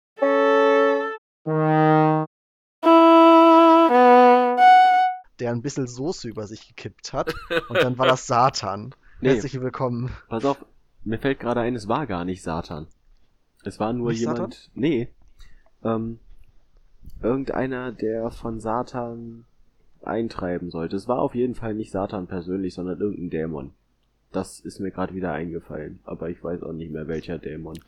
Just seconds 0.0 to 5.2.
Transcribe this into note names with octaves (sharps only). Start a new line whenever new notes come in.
C#4 A4
D#3
E4
B3
F#5